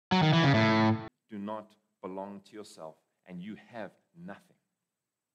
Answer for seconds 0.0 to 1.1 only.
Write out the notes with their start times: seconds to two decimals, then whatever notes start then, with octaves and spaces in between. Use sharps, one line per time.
0.12 F#3
0.23 D#3
0.33 E3
0.44 C#3
0.54 A2